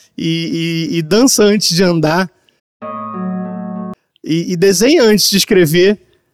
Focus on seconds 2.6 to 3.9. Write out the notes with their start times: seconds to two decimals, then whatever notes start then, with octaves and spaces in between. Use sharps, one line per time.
2.82 A2 D#5
3.13 F#3
3.45 A3
3.75 A3